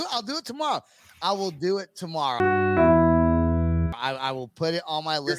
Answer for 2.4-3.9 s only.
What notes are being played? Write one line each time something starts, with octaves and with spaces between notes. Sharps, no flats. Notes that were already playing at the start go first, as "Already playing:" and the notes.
Already playing: G2 F#4
E2 E4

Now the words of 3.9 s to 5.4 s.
I, I will put it on my list.